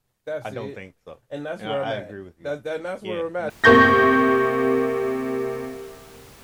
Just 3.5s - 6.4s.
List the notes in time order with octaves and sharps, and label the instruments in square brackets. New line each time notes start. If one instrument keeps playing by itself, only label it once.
[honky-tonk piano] C3 A#3 C#6 G6 A#6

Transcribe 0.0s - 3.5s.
That's I don't it. think so. And that's And where I- I'm I at. agree with you. That, that, that's Yeah, where I'm at.